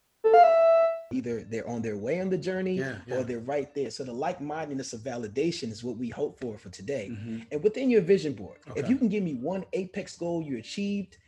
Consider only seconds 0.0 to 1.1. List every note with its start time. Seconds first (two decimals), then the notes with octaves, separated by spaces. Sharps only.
0.24 A4
0.34 F5
0.43 E5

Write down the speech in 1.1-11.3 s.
either they're on their way on the journey Yeah, yeah. or they're right there. So the like-mindedness of validation is what we hope for for today. Mhm. And within your vision board, if you can give me one apex goal you achieved